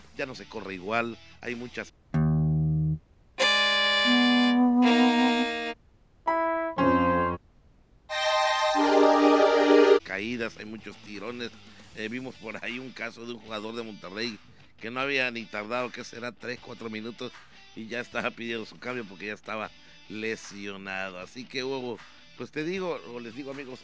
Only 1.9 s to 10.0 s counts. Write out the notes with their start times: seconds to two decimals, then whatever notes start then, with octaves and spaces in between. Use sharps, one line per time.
2.14 D#2
3.38 G#3 D5
4.05 B3
4.82 A#3 D#4
6.27 E4 B5
6.78 F2 C#4 C5
8.08 D#5 G5 A5 C6 A#6
8.73 D4 G4 G#4 A#4 D5 D#5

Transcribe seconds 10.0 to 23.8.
caídas, hay muchos tirones. Eh, vimos por ahí un caso de un jugador de Monterrey que no había ni tardado, que será 3, 4 minutos, y ya estaba pidiendo su cambio porque ya estaba lesionado. Así que hubo, pues te digo, o les digo amigos